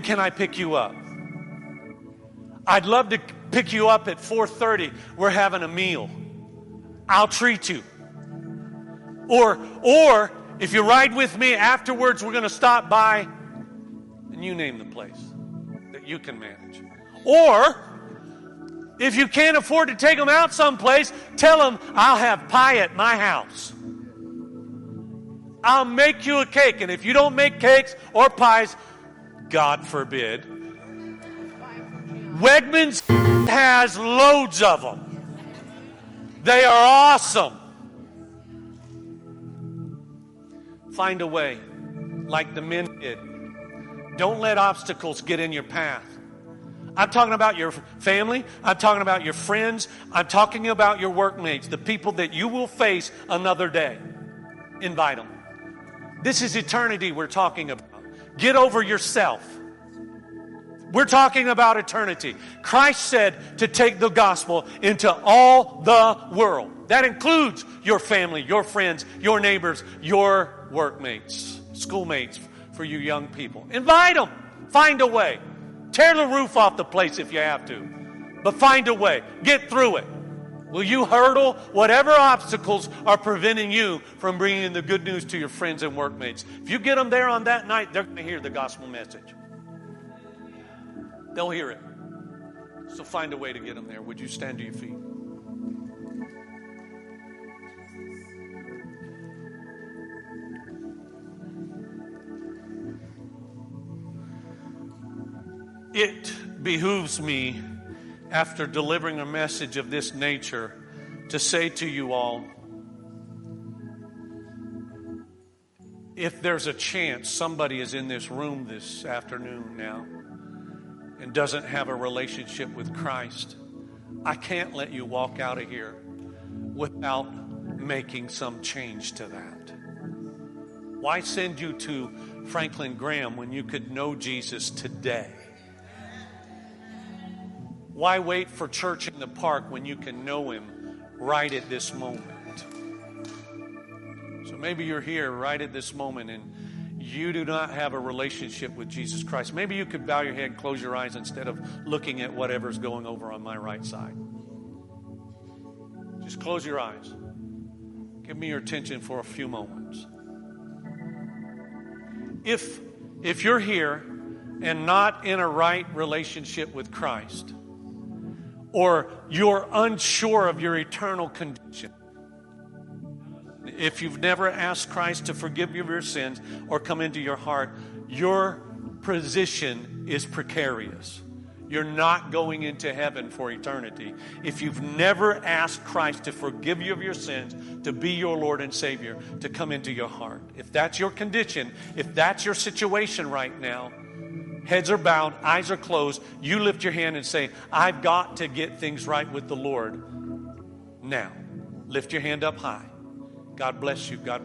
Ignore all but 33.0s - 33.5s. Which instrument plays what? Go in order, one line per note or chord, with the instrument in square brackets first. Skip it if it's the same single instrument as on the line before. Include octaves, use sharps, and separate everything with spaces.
[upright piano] A#2
A#2